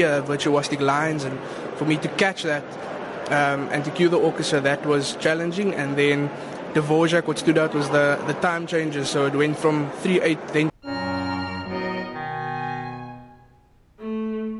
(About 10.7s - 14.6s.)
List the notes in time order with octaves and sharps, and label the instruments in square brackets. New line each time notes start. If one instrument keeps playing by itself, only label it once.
[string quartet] F#2 A#4 F6 [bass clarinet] A#2 [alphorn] C#4
[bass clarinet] A2 [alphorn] F#3 [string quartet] B3 A#4 D#5
[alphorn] B2 [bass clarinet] D#3 [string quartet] G#5
[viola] A3